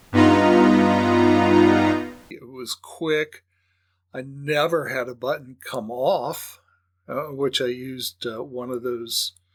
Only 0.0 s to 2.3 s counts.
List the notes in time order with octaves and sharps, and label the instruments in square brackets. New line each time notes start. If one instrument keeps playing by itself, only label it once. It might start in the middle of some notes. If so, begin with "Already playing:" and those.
[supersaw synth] G2 B3 D#4 F4 A#5